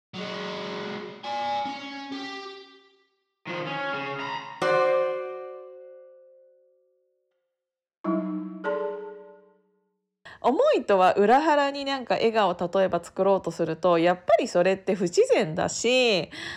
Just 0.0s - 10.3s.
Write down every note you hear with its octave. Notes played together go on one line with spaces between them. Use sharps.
F#3 G#3
D5 G#5
C#4
G4
D#3 F3
C#4
C#3
A#5 B5
F#4 C5 D5
F#3 G3 D#4 E4
G#4 A4 D5 A5 C6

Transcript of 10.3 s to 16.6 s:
思いとは裏腹になんか笑顔を例えば作ろうとするとやっぱりそれって不自然だし